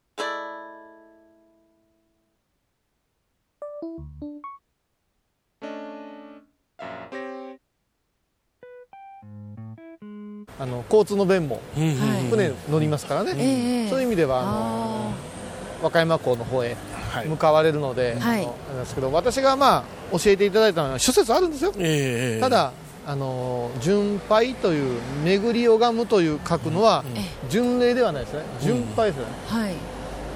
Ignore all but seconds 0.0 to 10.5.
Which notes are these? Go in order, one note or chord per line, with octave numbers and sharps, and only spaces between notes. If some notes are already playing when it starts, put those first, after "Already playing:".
G#3 A3 E4 D5
D5
E4
D2
D4
C#6
A3 C#4 D4 D#5
A#1 F#2 E5 F5
C4 G4 C#5 A#6
B4
G5
G#2
A2
E4
G#3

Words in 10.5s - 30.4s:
あの交通の便も船乗りますからね、ええそういう意味ではあのあ和歌山港の方へはい。向かわれるので、はい。あのあれですけど私がまあ教えていただいたのは諸説あるんですよ、ええただあの巡拝という巡り拝むという書くのはうん。え巡礼ではないですね。巡拝ですね、はい